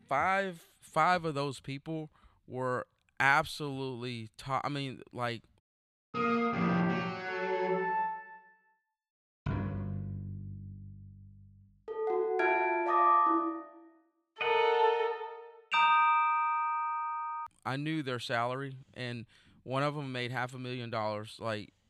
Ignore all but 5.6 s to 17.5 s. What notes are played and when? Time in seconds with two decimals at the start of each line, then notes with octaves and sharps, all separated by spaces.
6.15 A#3 D#6
6.53 F2 A2 G4
6.89 F#3
7.27 A4
7.75 A5
9.46 G1 F#2
11.88 A4
12.07 F#4 F#5
12.39 F4 E5 A5 F6 G#6 D7
12.86 D5 F5 A5 D6 D#6 A#6
13.26 E4
14.41 A4 A#4 D#5 F#5
15.72 A#5 D#6 G6 D7 E7 F7